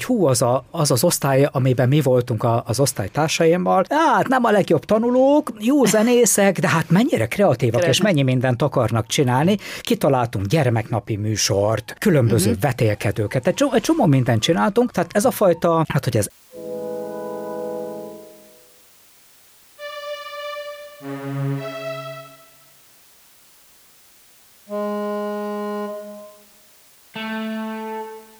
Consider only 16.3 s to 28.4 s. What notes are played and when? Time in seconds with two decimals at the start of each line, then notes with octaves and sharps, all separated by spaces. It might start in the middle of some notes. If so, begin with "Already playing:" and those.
16.54 A1 G#3 B4
19.77 D5
21.00 C#3
21.55 E5
24.69 G#3
27.16 A3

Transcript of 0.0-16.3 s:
hú, az a, az, az osztály, amiben mi voltunk a, az osztálytársaimmal, hát nem a legjobb tanulók, jó zenészek, de hát mennyire kreatívak, és mennyi mindent akarnak csinálni. Kitaláltunk gyermeknapi műsort, különböző uh-huh. vetélkedőket, egy, csomó, egy csomó mindent csináltunk, tehát ez a fajta, hát hogy ez